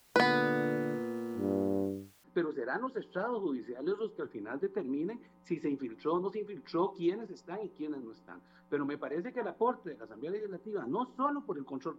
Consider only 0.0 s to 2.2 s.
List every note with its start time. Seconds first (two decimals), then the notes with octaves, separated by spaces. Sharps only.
0.16 A#2 D3 B3 B4
1.37 G2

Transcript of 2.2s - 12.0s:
Pero serán los estados judiciales los que al final determinen si se infiltró o no se infiltró, quiénes están y quiénes no están. Pero me parece que el aporte de la Asamblea Legislativa, no solo por el control